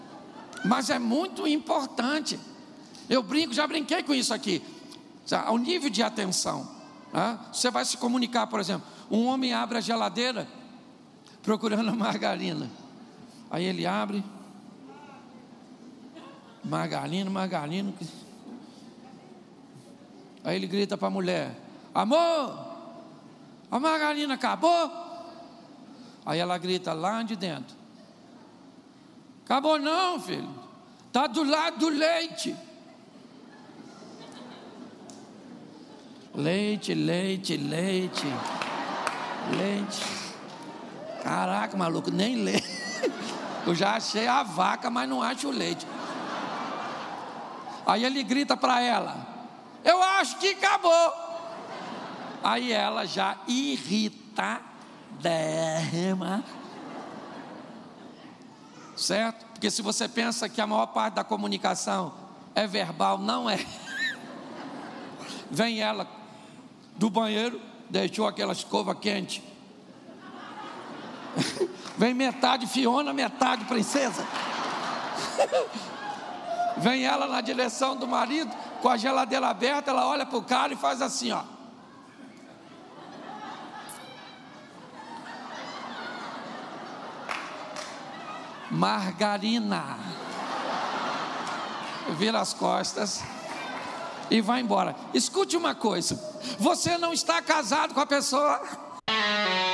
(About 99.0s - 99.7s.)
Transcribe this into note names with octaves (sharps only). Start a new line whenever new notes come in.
A3
G#3
F#3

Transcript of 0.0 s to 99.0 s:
Mas é muito importante. Eu brinco, já brinquei com isso aqui. Ao nível de atenção. Né? Você vai se comunicar, por exemplo. Um homem abre a geladeira procurando margarina. Aí ele abre. Margarina, margarina. Aí ele grita para a mulher: Amor, a margarina acabou? Aí ela grita lá de dentro: Acabou não, filho. Está do lado do leite. Leite, leite, leite. Leite. Caraca, maluco, nem leite. Eu já achei a vaca, mas não acho o leite. Aí ele grita para ela: Eu acho que acabou. Aí ela já irritadérrima. Certo? Porque se você pensa que a maior parte da comunicação é verbal, não é. Vem ela do banheiro, deixou aquela escova quente. Vem metade Fiona, metade princesa. Vem ela na direção do marido, com a geladeira aberta, ela olha para o cara e faz assim, ó. margarina. Vira as costas e vai embora. Escute uma coisa: você não está casado com a pessoa